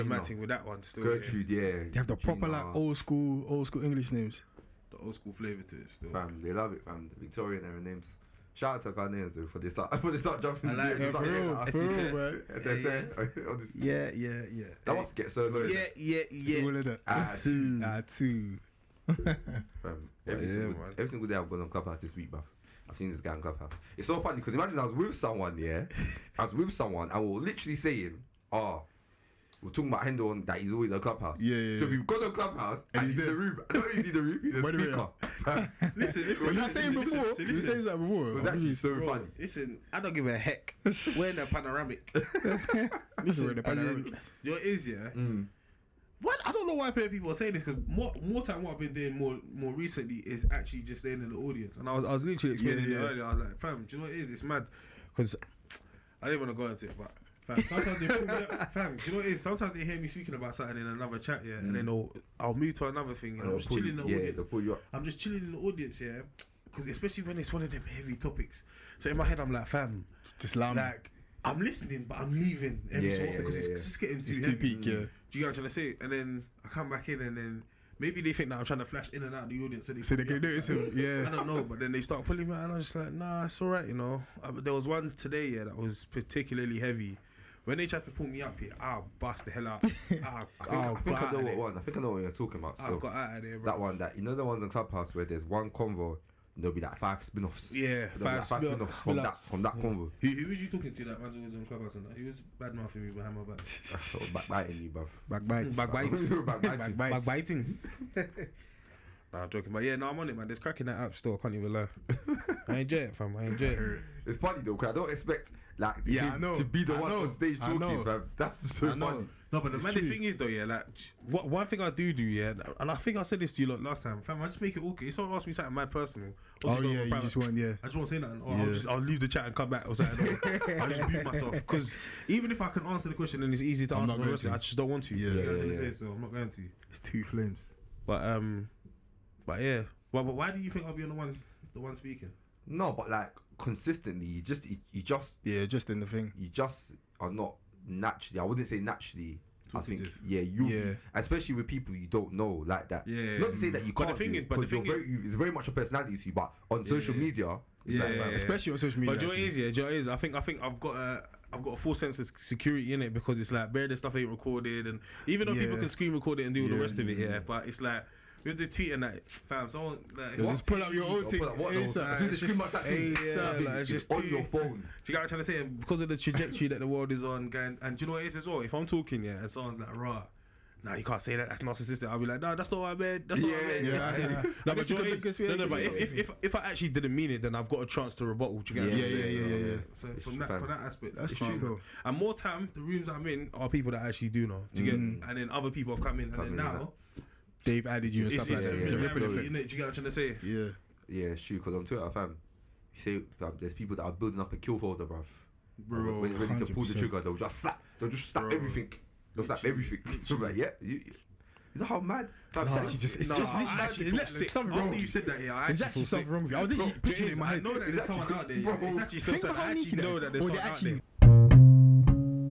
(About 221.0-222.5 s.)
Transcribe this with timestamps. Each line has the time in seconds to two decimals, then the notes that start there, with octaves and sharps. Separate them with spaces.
221.22 A#2
221.51 C3
222.07 C#3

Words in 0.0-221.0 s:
matting with that one still. Gertrude, yeah. They have the proper like old school old school English names. the old school flavor to it still. Fam, they love it, fam. The Victorian era names. Shout out to Ghanaians, dude, for they start, for they start jumping. I like they it. start For getting real, that for artist- real, bro. As they say, all this- Yeah, yeah, yeah. That must get so annoying. Yeah, yeah, Yeah. All of that. Ah, two. Ah, two. Fam, every, Yeah, single, man. every single day I've gone on Clubhouse this week, bruv. I've seen this guy on Clubhouse. It's so funny because imagine I was with someone, yeah. I was with someone and we are literally saying, oh, we're talking about Hendo and that he's always on Clubhouse. Yeah, yeah, So yeah. we've gone on Clubhouse and, And he's, he's in the there. room. I know he's in the room. He's a Wait speaker. Fam, Listen, listen. But you were listen, saying listen, before, listen, you were saying that before. it was actually so Bro, funny. Listen, I don't give a heck. We're in a panoramic. Listen, the And panoramic. Your is yeah. Mm. What I don't know why people are saying this because more more time what I've been doing more more recently is actually just staying in the audience and I was I was literally explaining Yeah, it earlier. I was like, fam, do you know what it is? It's mad because I didn't want to go into it, but fam, sometimes they me fam, do you know what it is? Sometimes they hear me speaking about something in another chat, yeah, and then they'll I'll move to another thing and, I'm just chilling in the yeah, audience. they'll pull you up. I'm just chilling in the audience, yeah, because especially when it's one of them heavy topics. So in my head, I'm like, fam, Just me. like I'm listening, but I'm leaving every Yeah, so often because yeah, it's yeah. just getting too It's too heavy. peak, yeah. Do you get what I'm trying to say? And then I come back in, and then maybe they think that I'm trying to flash in and out of the audience, so they, So they can notice him. something. I don't know, but then they start pulling me out, and I'm just like, nah, it's all right, you know. Uh, but there was one today, yeah, that was particularly heavy. When they tried to pull me up here, I'll bust the hell out. I think, I, think I know what one. I think I know what you're talking about. I So got out of there, bro. that one, that you know the ones on Clubhouse where there's one convo, there'll be like five spin-offs. Yeah, There'll five like five spin- spin-offs from that from that convo. Who, who was you talking to that man's always on clubhouse and that? He was bad mouthing me behind my back. so backbiting you, bruv. Backbites. Backbiting. Backbiting. Backbiting. nah, I'm joking. But yeah, no, I'm on it, man. There's cracking that app still. I can't even lie. I enjoy it, fam. I enjoy it. It's funny though, because I don't expect like Yeah, I know. to be the I one know. on stage I know. fam. That's so I know. funny. No, but the It's maddest true. thing is though, yeah, like what one thing I do do, yeah, and I think I said this to you lot last time, fam. I just make it okay. If someone asks me something mad personal, Oh obviously yeah, you private, just want yeah. I just won't say nothing. Or Yeah. I'll just I'll leave the chat and come back or something. Or I'll just mute myself because even if I can answer the question and it's easy to I'm answer, not going to. I just don't want to. Yeah, you know what I'm yeah, trying to yeah. say, so I'm not going to. It's two flames. But um, but yeah. Well, but why do you think I'll be on the one the one speaking? No, but like consistently, you just you, you just Yeah, just in the thing. you just are not naturally. I wouldn't say naturally I think yeah, you Yeah. especially with people you don't know like that. Yeah. Not to say that you But can't. the thing do is- but the 'cause you're thing is- very, you- it's very much a personality to you. But on social media, it's Yeah, like, yeah, man, yeah. especially on social media. But do you know what it actually. is? Yeah, do you know what it is? I think I think I've got a I've got a full sense of security in it because it's like bare the stuff ain't recorded, and even though people can screen record it and do all the rest of it, yeah. But it's like with the tweet and that, fam, someone like, Just pull up your own thing. what though? ASAP. As soon as It's they scream just- that thing, yeah, ASAP, like, just on your phone. Do you get what I'm trying to say? And because of the trajectory that the world is on, going, and do you know what it is as well? If I'm talking, yeah, and someone's like, rah, nah, you can't say that, that's narcissistic. I'll be like, nah, that's not what I meant. That's not what I Yeah, meant. yeah, yeah. No, but you know because- what it is? because we- no, no, but if, if, if, if I actually didn't mean it, then I've got a chance to rebuttal. Do you get what I'm Yeah, saying? yeah, So, yeah, yeah, yeah. So It's from that, from that aspect, That's true still. And more time, the rooms I'm in are people that actually do know. Do you get? Mm. And then other people have come in, and then now They've added you and it's, stuff it's, like a that. yeah, yeah. ripple innit? Do you get what I'm trying to say? Yeah. Yeah, it's true. Because on Twitter, fam, you say fam, there's people that are building up a kill folder, bruv. Bro, when they're ready to pull the trigger, they'll just slap. They'll just slap Bro. everything. They'll slap everything. So I'm like, yeah, you, you know how mad? Fam, It's actually just, it's Nah, just I literally, actually it's feel something wrong. After with you you. said that, yeah, I actually actually something wrong with you. I was literally Bro, picturing it it in my head. I know that there's It's someone out there. bro, yeah. It's actually Think something about I actually know that that is. there's they someone out actually there.